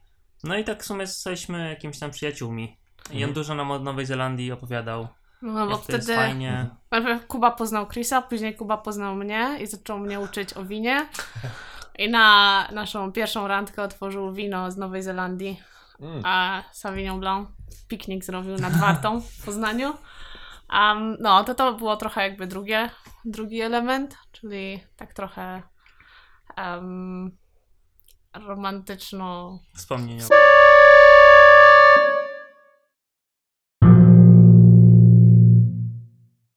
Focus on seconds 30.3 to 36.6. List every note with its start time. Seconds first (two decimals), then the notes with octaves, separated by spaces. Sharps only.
30.31 C#5 D5
33.82 A#2 F3 F#3